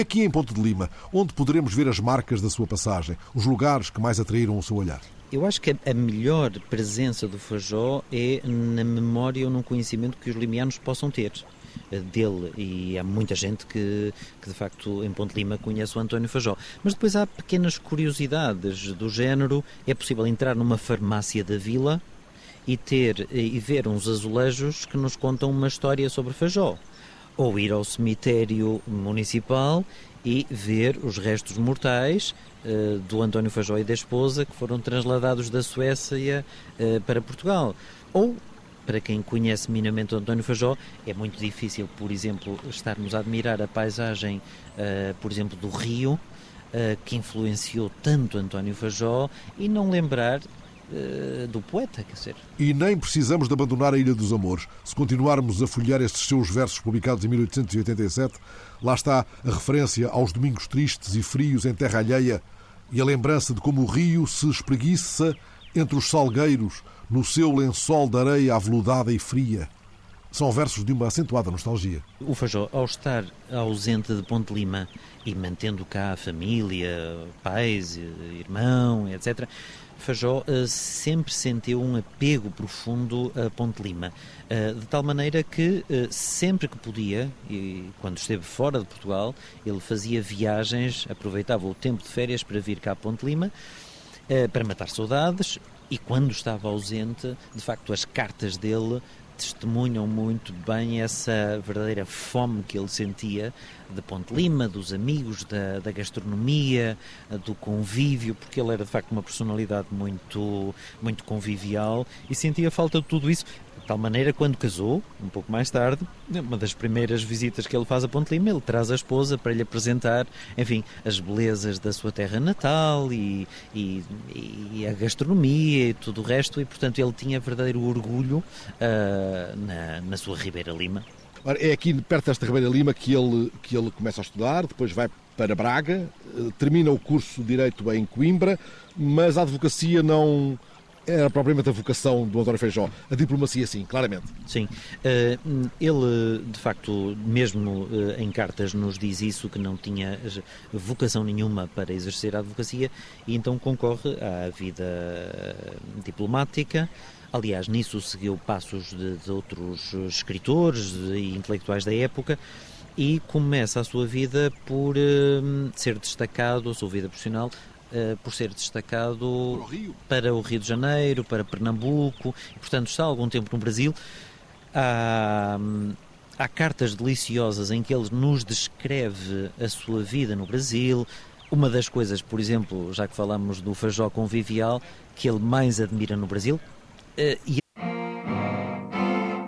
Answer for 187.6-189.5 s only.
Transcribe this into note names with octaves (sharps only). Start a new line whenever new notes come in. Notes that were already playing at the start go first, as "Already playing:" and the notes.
F3 A#3
G#2 B2 D3 E3 G3 A#3
G3 A3 B3 C4 F4 A4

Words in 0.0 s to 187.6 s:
aqui em Ponte de Lima, onde poderemos ver as marcas da sua passagem, os lugares que mais atraíram o seu olhar. Eu acho que a melhor presença do Fajó é na memória ou no conhecimento que os limianos possam ter eh, dele e há muita gente que, que de facto em Ponte Lima conhece o António Fajó. Mas depois há pequenas curiosidades do género. É possível entrar numa farmácia da vila e ter e ver uns azulejos que nos contam uma história sobre Fajó. Ou ir ao cemitério municipal e ver os restos mortais uh, do António Fajó e da esposa que foram transladados da Suécia uh, para Portugal. Ou, para quem conhece minimamente António Fajó, é muito difícil, por exemplo, estarmos a admirar a paisagem, uh, por exemplo, do Rio, que influenciou tanto António Fajó, e não lembrar do poeta, quer dizer. E nem precisamos de abandonar a Ilha dos Amores. Se continuarmos a folhear estes seus versos publicados em 1887, lá está a referência aos domingos tristes e frios em terra alheia e a lembrança de como o rio se espreguiça entre os salgueiros no seu lençol de areia aveludada e fria. São versos de uma acentuada nostalgia. O Fajó, ao estar ausente de Ponte Lima e mantendo cá a família, pais, irmão, etc., Fajó uh, sempre sentiu um apego profundo a Ponte Lima, uh, de tal maneira que uh, sempre que podia, e quando esteve fora de Portugal, ele fazia viagens, aproveitava o tempo de férias para vir cá a Ponte Lima, para matar saudades, e quando estava ausente, de facto, as cartas dele testemunham muito bem essa verdadeira fome que ele sentia de Ponte Lima, dos amigos, da, da, gastronomia, do convívio, porque ele era de facto uma personalidade muito, muito convivial e sentia falta de tudo isso. De tal maneira, quando casou, um pouco mais tarde, uma das primeiras visitas que ele faz a Ponte Lima, ele traz a esposa para lhe apresentar, enfim, as belezas da sua terra natal e, e, e a gastronomia e tudo o resto, e portanto ele tinha verdadeiro orgulho uh, na, na sua Ribeira Lima. Ora, é aqui perto desta Ribeira Lima que ele, que ele começa a estudar, depois vai para Braga, eh, termina o curso de Direito em Coimbra, mas a advocacia não era propriamente a vocação do António Feijó. A diplomacia, sim, claramente. Sim. Eh, ele, de facto, mesmo eh, em cartas nos diz isso, que não tinha vocação nenhuma para exercer a advocacia e então concorre à vida diplomática, Aliás, nisso seguiu passos de, de outros escritores e intelectuais da época e começa a sua vida por uh, ser destacado, a sua vida profissional, uh, por ser destacado o para o Rio de Janeiro, para Pernambuco, e, portanto está algum tempo no Brasil. Há, há cartas deliciosas em que ele nos descreve a sua vida no Brasil. Uma das coisas, por exemplo, já que falamos do Fajó convivial, que ele mais admira no Brasil, eh, e